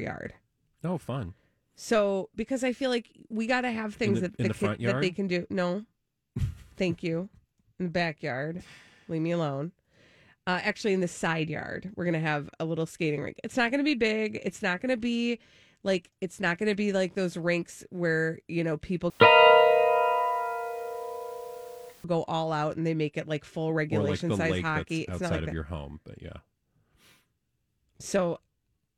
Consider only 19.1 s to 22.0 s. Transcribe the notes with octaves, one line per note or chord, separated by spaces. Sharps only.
A#4 B4 D#5 F5 A#5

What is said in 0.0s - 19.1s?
yard. Oh, fun. So because I feel like we got to have things the- that in the front kid- that they can do. No, thank you. In the backyard, leave me alone. Uh, actually, in the side yard, we're gonna have a little skating rink. It's not gonna be big. It's not gonna be like it's not gonna be like those rinks where you know people